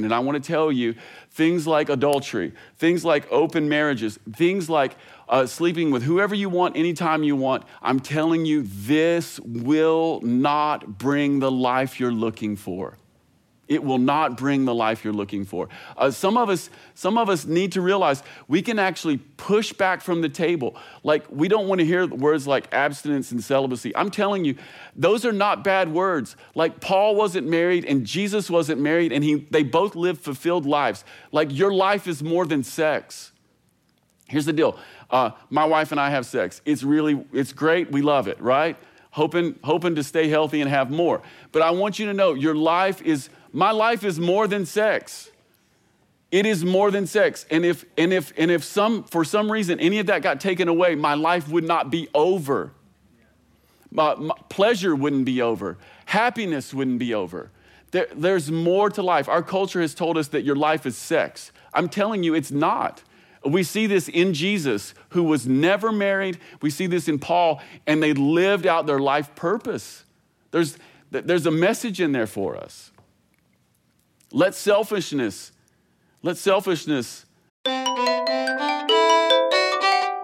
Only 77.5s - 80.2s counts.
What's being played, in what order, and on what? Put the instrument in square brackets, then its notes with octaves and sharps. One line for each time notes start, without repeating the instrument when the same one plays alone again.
[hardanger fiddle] C4 [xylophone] C5
[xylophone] B5
[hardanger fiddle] B3
[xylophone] E5
[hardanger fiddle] C4 [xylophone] E5
[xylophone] G6
[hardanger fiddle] D4
[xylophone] G5
[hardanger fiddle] E4 [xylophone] A4
[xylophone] B5
C5
[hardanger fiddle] F#4 [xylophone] D5
[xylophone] D6
[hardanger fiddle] G4
[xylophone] F#5